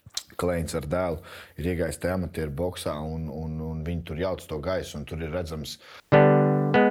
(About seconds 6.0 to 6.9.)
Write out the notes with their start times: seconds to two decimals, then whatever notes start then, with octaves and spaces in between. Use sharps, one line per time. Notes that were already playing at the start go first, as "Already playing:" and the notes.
6.12 D3 G3 B3 D4
6.74 G#3 B3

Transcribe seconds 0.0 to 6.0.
Klēns ar dēlu ir iegājis tajā amatieru boxā, un, un, un viņi tur jauc to gaisu. Tur ir redzams